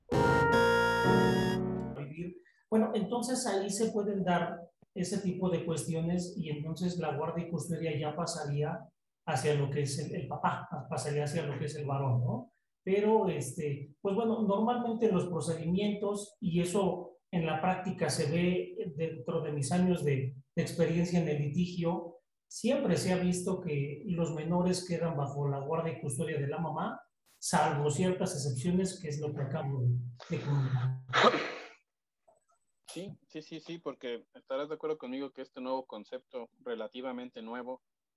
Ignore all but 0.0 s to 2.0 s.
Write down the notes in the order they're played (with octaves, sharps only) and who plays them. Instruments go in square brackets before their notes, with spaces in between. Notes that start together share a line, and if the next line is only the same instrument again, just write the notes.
[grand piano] F1 C#3 E3 [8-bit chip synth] C#2 A2 C4 [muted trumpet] A#4
[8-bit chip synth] A#1 A#5 G#6 [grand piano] A#3 C5
[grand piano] C2 A3 [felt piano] F#3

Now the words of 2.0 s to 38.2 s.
vivir, bueno, entonces ahí se pueden dar ese tipo de cuestiones y entonces la guardia y custodia ya pasaría hacia lo que es el, papá, pasaría hacia lo que es el varón, ¿no? Pero, este, pues bueno, normalmente los procedimientos, y eso en la práctica se ve dentro de mis años de, de experiencia en el litigio, siempre se ha visto que los menores quedan bajo la guardia y custodia de la mamá, salvo ciertas excepciones, que es lo que acabo de comentar. Sí, sí, sí, sí, porque estarás de acuerdo conmigo que este nuevo concepto relativamente nuevo,